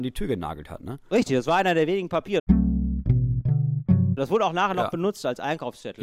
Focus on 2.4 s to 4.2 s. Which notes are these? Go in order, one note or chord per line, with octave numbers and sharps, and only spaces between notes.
C2 F#3 A3 C4
A1 B2
B2 D3
G2 C3 F3 F#3